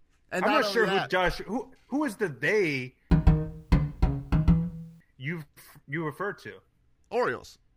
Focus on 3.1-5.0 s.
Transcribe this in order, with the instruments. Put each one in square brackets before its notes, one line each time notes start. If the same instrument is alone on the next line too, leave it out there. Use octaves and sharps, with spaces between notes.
[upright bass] D#3
D#3
D3
C#3
D#3
E3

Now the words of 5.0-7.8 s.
you you refer to? Orioles,